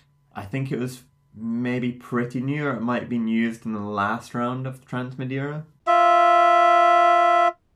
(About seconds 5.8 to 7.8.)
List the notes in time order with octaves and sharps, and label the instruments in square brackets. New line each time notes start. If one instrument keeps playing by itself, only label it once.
[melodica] F4 E5